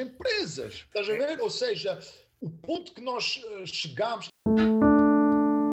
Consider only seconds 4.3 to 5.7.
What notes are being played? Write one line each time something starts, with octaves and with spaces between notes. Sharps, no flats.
A3
D4